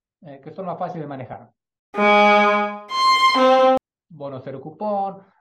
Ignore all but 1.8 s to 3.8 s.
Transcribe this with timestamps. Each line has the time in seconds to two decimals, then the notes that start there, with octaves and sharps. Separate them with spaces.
1.96 G#3
2.91 C6
3.37 C4